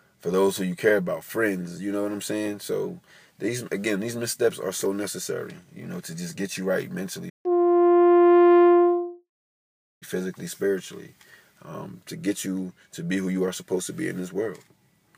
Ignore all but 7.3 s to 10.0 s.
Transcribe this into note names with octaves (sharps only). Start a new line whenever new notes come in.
F4